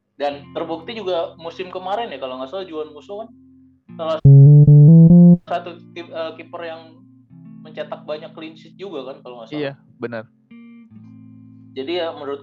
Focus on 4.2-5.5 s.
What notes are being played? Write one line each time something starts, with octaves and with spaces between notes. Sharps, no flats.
C#3
D3
D3
E3
F3